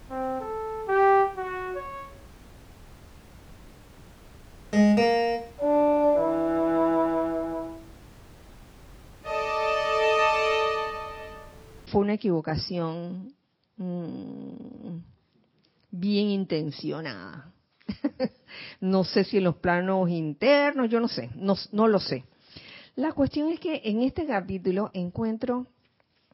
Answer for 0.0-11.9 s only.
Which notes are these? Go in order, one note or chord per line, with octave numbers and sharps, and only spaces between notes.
C4
A4
G4
F#4
C#5
G#3
A#3
D4
E3
A4 D5 D#5 A5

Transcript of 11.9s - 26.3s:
fue una equivocación mmm, bien intencionada. no sé si en los planos internos, yo no sé, no, no lo sé. La cuestión es que en este capítulo encuentro